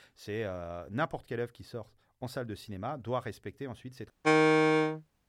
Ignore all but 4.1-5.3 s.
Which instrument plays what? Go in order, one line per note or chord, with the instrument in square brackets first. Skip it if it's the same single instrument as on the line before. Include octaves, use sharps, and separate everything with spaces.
[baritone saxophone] D#3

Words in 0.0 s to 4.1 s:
C'est euh, n'importe quelle œuvre qui sort en salle de cinéma doit respecter ensuite cette